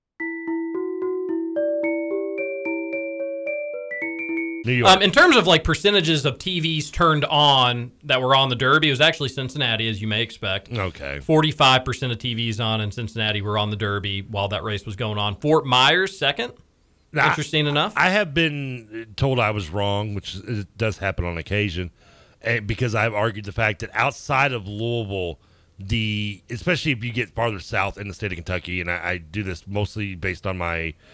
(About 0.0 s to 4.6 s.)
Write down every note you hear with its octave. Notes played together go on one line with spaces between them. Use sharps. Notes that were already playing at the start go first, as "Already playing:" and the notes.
E4 B6
E4
F#4
F#4
E4
D5
E4 C#7
G4
C#5 D7
E4 D7
C#5 D7
C#5
D5 D7
B4
B6
E4 C#7
D7
E4
C#7